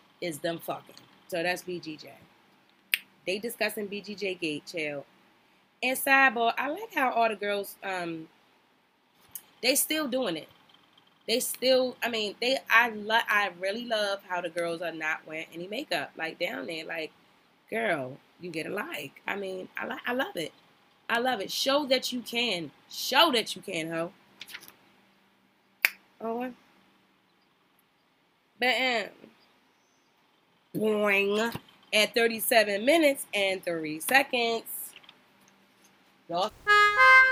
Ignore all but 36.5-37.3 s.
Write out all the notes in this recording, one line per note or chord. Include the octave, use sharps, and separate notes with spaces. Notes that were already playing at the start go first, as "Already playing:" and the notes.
G#4
C5